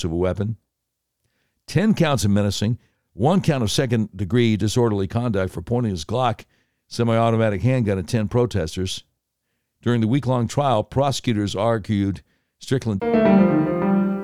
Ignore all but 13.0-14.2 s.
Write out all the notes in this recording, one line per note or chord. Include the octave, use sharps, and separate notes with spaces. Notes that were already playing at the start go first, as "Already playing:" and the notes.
A#3
A3
G3
F3
D#3
F3
G3